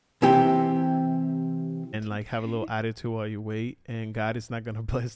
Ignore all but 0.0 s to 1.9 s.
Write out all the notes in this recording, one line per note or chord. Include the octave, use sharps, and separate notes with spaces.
C3 E3 E4 G4 G5